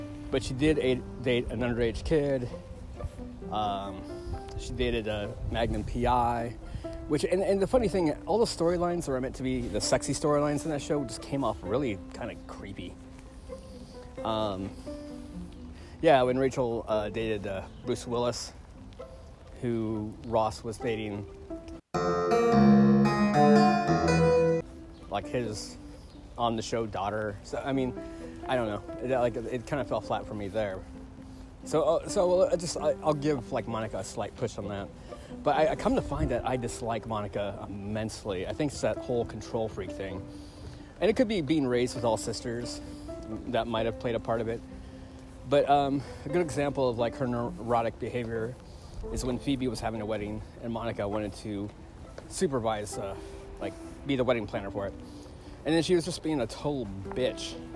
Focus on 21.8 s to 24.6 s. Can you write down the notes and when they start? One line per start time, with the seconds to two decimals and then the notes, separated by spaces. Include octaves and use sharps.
21.95 F2
22.31 A#3
22.52 C#2
23.05 G#3
23.34 D3
23.56 F4
23.88 E2
24.08 B4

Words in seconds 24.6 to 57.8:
like his on the show daughter. So I mean, I don't know. It, like it kind of fell flat for me there. So uh, so I just I, will give like Monica a slight push on that. But I, I, come to find that I dislike Monica immensely. I think it's that whole control freak thing, and it could be being raised with all sisters that might have played a part of it. But um, a good example of like her neurotic behavior is when Phoebe was having a wedding and Monica wanted to supervise, uh, like, be the wedding planner for it. And then she was just being a total bitch